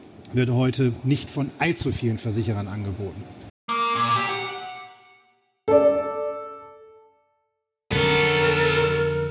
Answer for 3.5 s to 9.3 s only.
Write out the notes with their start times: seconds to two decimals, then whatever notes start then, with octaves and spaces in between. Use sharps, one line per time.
3.69 A#3
3.95 A#2
4.16 G4
4.29 F#5
5.68 A4 D5
7.92 F2 D3 F#3 B3 C#4 A4 A#4